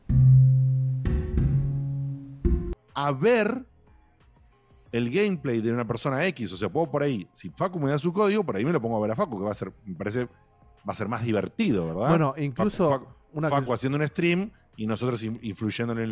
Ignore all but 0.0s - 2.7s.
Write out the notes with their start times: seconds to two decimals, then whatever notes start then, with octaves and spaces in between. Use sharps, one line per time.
0.09 C3
1.05 D2
1.37 C#3
2.45 F4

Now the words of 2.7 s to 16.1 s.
a ver el gameplay de una persona X. O sea, puedo por ahí, si Facu me da su código, por ahí me lo pongo a ver a Facu, que va a ser, me parece, va a ser más divertido, ¿verdad? Bueno, incluso Facu, Facu- una Facu que- haciendo un stream y nosotros in- influyéndole en